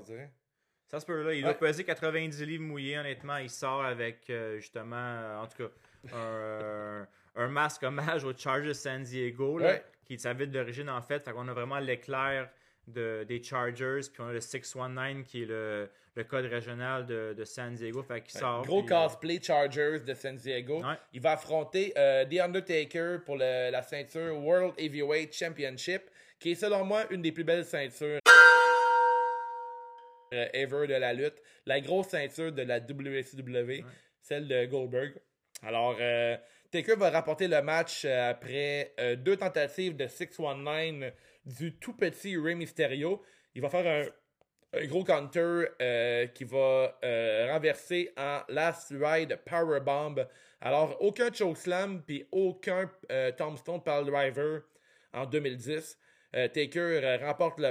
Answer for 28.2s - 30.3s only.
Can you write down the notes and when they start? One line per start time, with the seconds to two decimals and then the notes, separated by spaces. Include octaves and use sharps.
28.26 B4 A#5 F6 G6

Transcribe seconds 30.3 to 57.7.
euh, ever de la lutte. La grosse ceinture de la WCW, celle de Goldberg. Alors, euh, Taker va rapporter le match euh, après euh, deux tentatives de 619 du tout petit Rey Mysterio. Il va faire un, gros counter euh, qui va renverser en Last Ride Powerbomb. Alors, aucun chokeslam puis aucun tombstone par driver en 2010. Euh, Taker remporte le